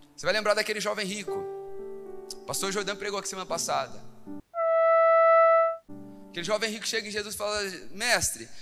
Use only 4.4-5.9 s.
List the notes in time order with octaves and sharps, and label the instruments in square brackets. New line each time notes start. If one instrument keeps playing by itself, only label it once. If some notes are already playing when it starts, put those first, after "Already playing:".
[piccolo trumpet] E5